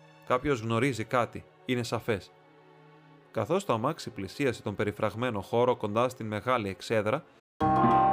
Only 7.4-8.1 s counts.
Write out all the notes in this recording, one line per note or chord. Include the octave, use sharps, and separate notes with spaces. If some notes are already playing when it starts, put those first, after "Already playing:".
C2 D#3
F3
G3
D#3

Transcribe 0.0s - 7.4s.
Κάποιος γνωρίζει κάτι, είναι σαφές. Καθώς το αμάξι πλησίασε τον περιφραγμένο χώρο κοντά στην μεγάλη εξέδρα,